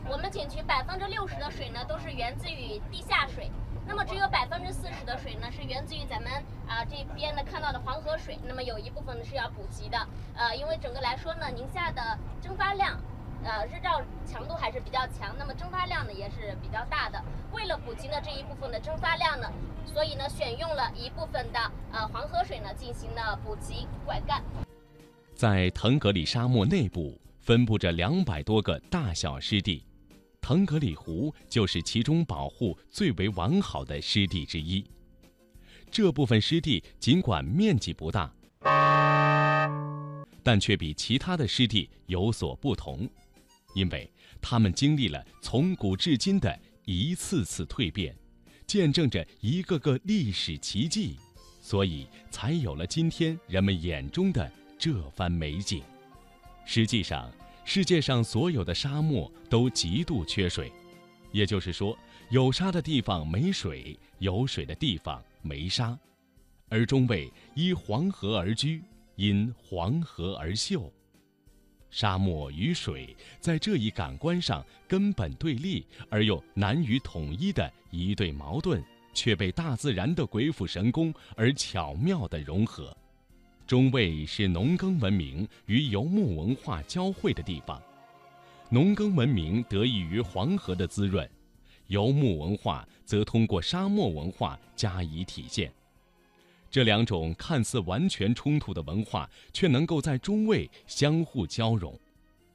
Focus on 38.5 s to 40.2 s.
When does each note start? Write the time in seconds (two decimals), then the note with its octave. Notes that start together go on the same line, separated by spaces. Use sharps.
38.65 D3 C#5 D#5 G5 A5 C6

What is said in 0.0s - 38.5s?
我们景区百分之六十的水呢都是源自于地下水。那么只有百分之四十，源自于咱们啊这边呢看到的黄河水。那么有一部分呢是要补给的，呃，因为整个来说呢，宁夏的蒸发量，呃，日照强度还是比较强，那么蒸发量呢也是比较大的。为了补给呢这一部分的蒸发量呢，所以呢选用了一部分的呃黄河水呢进行了补给灌溉。在腾格里沙漠内部分布着两百多个大小湿地。腾格里湖就是其中保护最为完好的湿地之一。这部分湿地尽管面积不大，